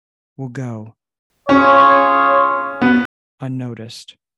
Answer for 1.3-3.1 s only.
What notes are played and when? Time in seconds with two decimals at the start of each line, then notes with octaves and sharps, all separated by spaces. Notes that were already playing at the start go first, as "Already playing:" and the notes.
1.48 C#4 F4 G#4 C#5
2.82 B3